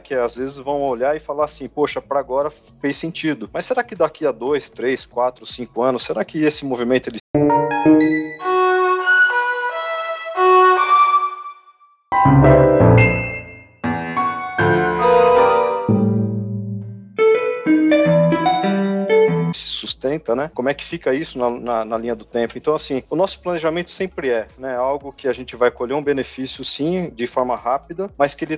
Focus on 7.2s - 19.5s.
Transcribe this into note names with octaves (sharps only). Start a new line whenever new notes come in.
D3
A#4
G#5
D#3
B6
F#4
F#6
B4
E5
F#4
D6
G5 B5 C6
C#2 C3
D#4 G4 B4 C5 D5 E5
A#1 F2 A2
C7 E7
E2
F#5 C#6
D2 F3 G6
A#3 B4 D#6
G4 A#4 D5
A2 G3
A4
B4
D#4
D5
E2
E4
F#5
G3
A4
E2